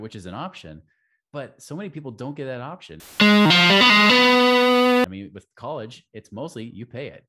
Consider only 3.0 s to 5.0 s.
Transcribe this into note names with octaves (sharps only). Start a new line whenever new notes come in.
G#3
D#3
F3
G3
B3
G#3
B3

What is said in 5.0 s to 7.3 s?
I mean, with college, it's mostly you pay it.